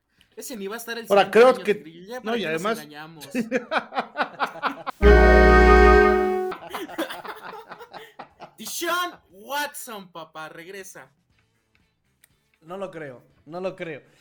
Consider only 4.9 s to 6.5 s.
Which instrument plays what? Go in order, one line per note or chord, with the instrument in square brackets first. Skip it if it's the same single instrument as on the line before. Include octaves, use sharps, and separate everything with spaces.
[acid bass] A#1 [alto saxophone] G#3 [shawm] D#4 [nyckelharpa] F#4 G#4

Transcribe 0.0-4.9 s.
ese ni va a estar el Ahora creo que. no, y además.